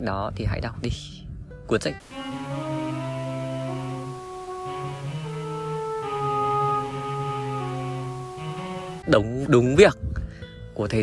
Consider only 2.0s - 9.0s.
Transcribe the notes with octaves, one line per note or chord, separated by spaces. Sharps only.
C4 C#4
C#3
C#3 D#4
C3
E4
F#4
F#4
C#3
C#3
D#3
A4
C#3 G#4
C3
C#3
C3
C#3 G#4
C3
C#3
C3
F#4
D#3
E3
F#3
E3